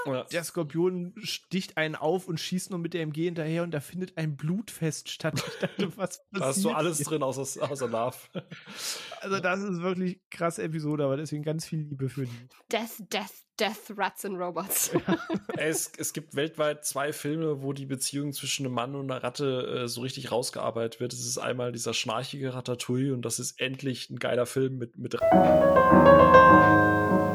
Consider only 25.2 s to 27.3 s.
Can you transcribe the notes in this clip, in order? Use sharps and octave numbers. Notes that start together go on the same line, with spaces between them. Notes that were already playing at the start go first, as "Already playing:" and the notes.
E5
E2 D#3 F#3 F#5
D#5
C#5
C5
E2 D#3 F#3
C#5
C5
C5
G#2 D#3 F#3
G#2 D#3 F#3